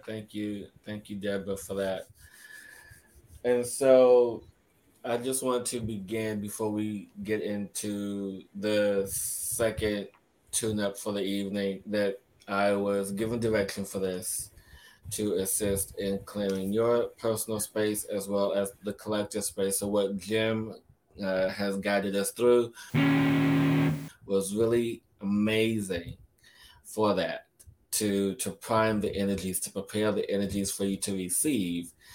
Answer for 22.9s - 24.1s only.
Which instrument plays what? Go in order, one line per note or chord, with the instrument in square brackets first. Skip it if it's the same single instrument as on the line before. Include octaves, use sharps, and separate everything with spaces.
[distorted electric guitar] D#2 C#4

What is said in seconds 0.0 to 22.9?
Thank you. Thank you, Deborah, for that. And so I just want to begin before we get into the second tune up for the evening that I was given direction for this to assist in clearing your personal space as well as the collective space. So, what Jim uh, has guided us through